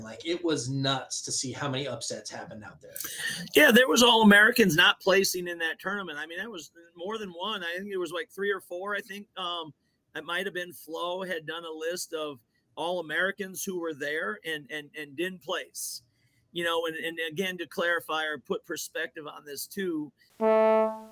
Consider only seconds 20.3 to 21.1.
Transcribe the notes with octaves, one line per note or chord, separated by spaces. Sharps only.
A3